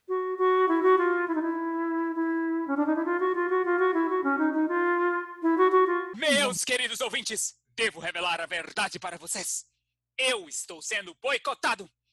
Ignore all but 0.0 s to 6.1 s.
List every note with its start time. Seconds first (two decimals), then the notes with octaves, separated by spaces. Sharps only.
0.08 F#4
0.38 F#4
0.68 E4
0.83 F#4
0.98 F4
1.28 E4
1.35 D#4
1.42 E4
2.16 E4
2.67 C#4
2.77 D4
2.86 D#4
2.96 E4
3.05 F4
3.20 F#4
3.35 F4
3.49 F#4
3.65 F4
3.79 F#4
3.94 E4
4.09 F#4
4.24 C#4
4.38 D#4
4.53 D#4
4.68 F4
5.42 E4
5.58 F#4
5.72 F#4
5.87 F4